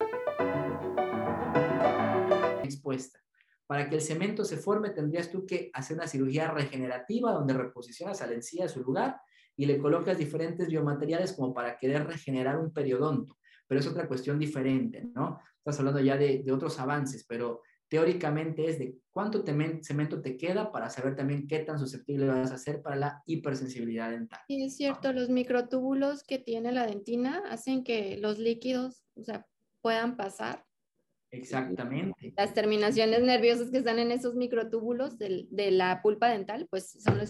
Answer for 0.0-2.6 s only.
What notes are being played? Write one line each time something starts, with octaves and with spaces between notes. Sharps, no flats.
A4
B4
D5
F#2 B4 E5
D3
F#1
F#3
F#3 D5 F#5
A2
F#1
E2
D3 B4 E5
F#2
E5
A1 D5 F#5
A2
F#3
F#3 D5
B4 E5